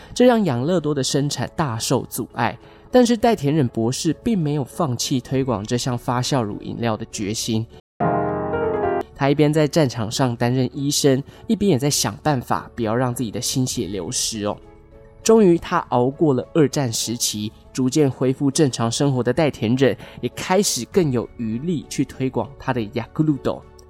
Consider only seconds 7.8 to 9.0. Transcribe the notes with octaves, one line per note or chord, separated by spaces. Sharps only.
F2 C3 D#3 G#3 F4
A#4
A4
G#4
F4 G4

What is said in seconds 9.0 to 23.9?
他一边在战场上担任医生，一边也在想办法，不要让自己的心血流失哦。终于，他熬过了二战时期，逐渐恢复正常生活的代田忍，也开始更有余力去推广他的雅克鲁多。